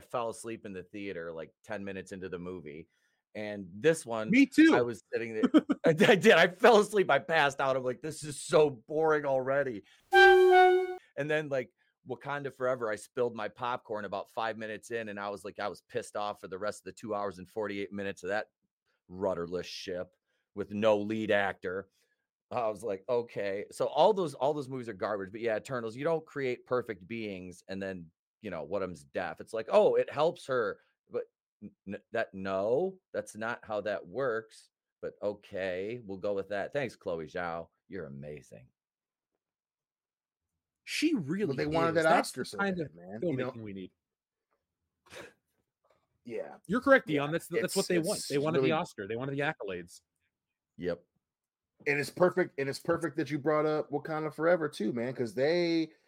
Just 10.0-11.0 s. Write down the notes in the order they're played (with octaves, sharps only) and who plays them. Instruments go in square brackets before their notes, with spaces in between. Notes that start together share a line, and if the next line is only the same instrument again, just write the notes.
[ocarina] F#4 [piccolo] G5
[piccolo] F#5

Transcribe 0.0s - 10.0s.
I fell asleep in the theater like ten minutes into the movie. And this one, me too. I was sitting there. I, I did. I fell asleep. I passed out. I'm like, this is so boring already.